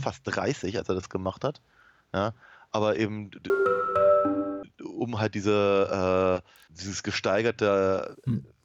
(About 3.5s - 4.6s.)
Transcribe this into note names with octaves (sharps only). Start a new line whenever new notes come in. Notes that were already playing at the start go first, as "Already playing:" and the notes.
Already playing: G4 F6
B4 E6
D5 E6
D4